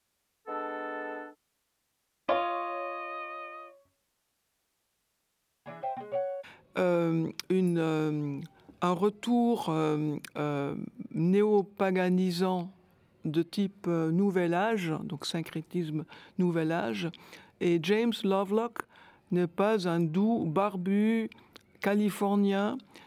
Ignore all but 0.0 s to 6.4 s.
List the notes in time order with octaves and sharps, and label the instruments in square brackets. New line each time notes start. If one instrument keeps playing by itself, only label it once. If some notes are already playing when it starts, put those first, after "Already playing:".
[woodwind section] G#3 B3 D4 A4
[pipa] F4 [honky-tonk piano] C#5 [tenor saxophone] D#5
[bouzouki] E3 D4 G#4
C5 E5 G5 G#5
G#3 C4
C#5 D5 F#5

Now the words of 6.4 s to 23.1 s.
une, un retour néopaganisant de type euh, Nouvel Âge, donc syncrétisme Nouvel Âge, et James Lovelock n'est pas un doux barbu californien